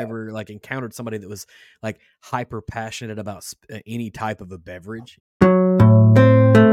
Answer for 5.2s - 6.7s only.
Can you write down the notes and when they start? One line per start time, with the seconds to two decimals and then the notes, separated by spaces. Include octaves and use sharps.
5.42 F#3
5.80 A2
6.16 C4
6.55 A3